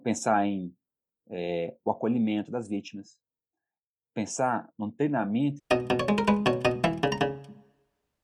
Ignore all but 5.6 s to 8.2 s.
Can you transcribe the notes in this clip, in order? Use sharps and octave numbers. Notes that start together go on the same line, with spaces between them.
B2 D#5
B2
C#5
G#3
A#4
G#3 B4
B2 C#5
B2 D#5
E3 E5
C#3
A#5
C#3